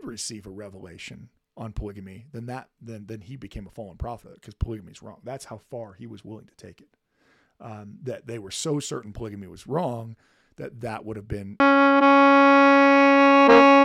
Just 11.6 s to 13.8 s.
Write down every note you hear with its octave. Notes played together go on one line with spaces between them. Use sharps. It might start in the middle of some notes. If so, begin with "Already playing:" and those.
Already playing: C#4
C#4
A#3 C#4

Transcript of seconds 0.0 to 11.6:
receive a revelation on polygamy, then that then then he became a fallen prophet because polygamy is wrong. That's how far he was willing to take it. Um, that they were so certain polygamy was wrong that that would have been